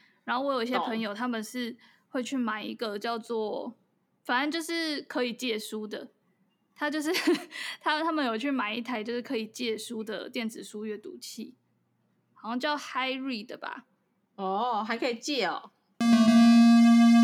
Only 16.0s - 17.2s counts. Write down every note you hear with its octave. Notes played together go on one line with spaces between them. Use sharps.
A#3
A3
A#3